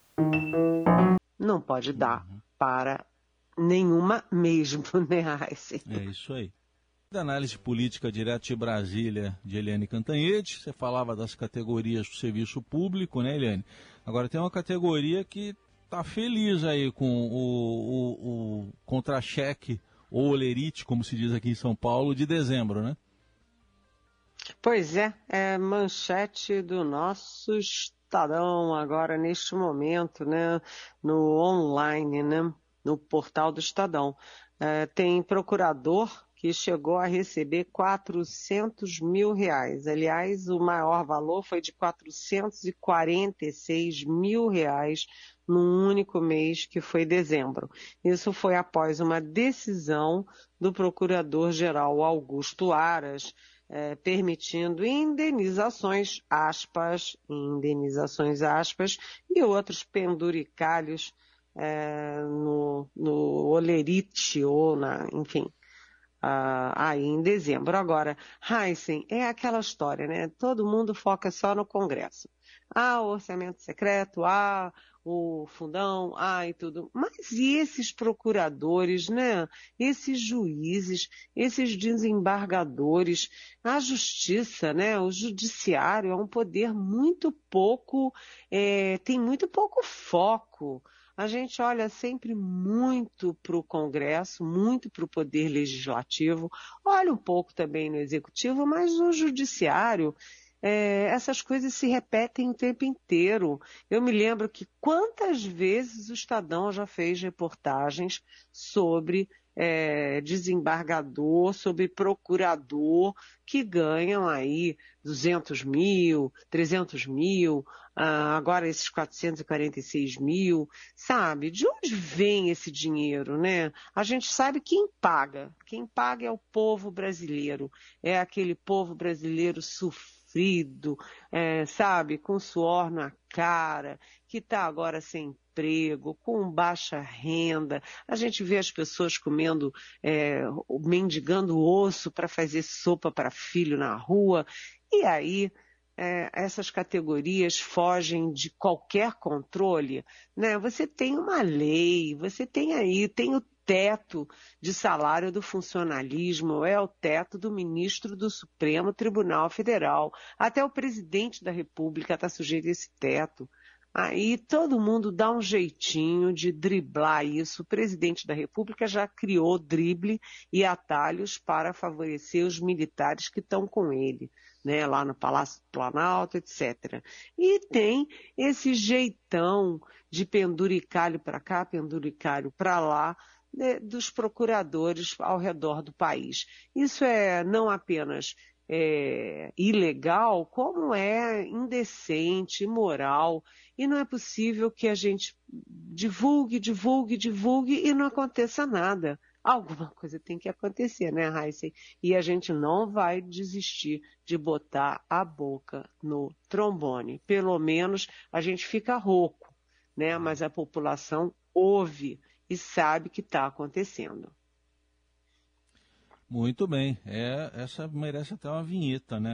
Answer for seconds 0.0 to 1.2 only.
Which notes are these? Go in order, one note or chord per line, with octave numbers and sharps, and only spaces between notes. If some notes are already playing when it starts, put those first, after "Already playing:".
D#3
E7
E3
A#1
F#3